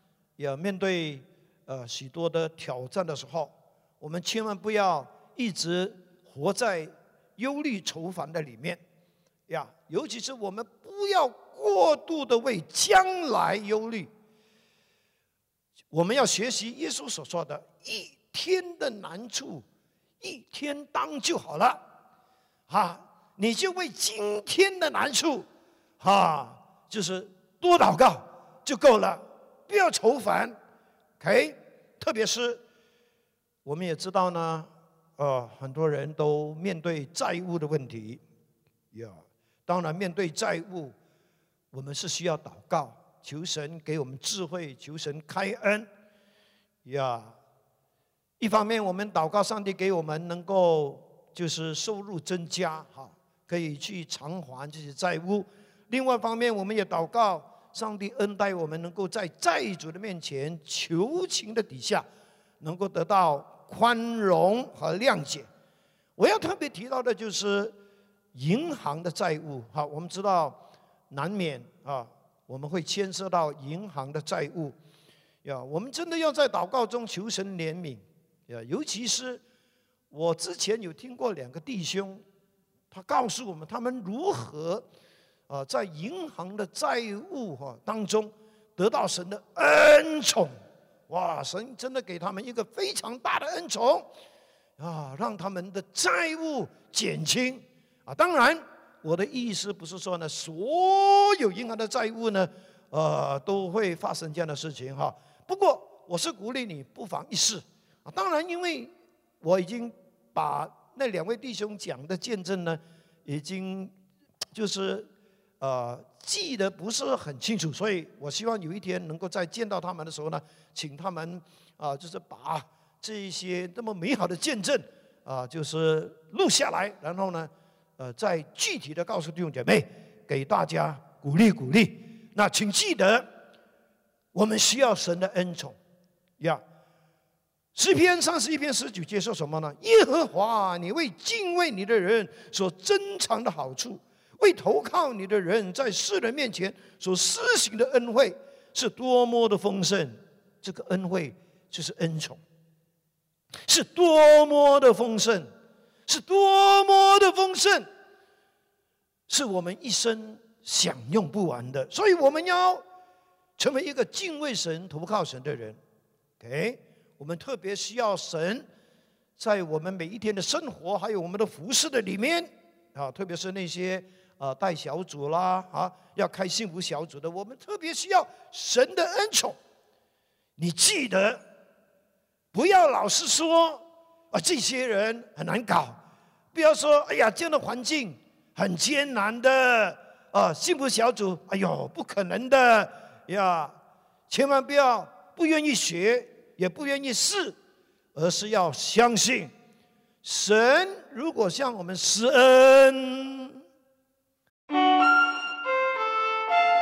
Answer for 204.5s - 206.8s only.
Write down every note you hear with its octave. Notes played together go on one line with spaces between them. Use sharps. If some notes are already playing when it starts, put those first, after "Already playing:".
D4 F#4
F6
C5
A4
F5 A5